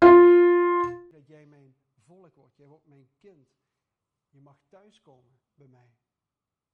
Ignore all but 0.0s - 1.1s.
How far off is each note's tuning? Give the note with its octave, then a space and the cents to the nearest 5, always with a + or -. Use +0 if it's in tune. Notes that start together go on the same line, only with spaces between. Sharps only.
F4 +5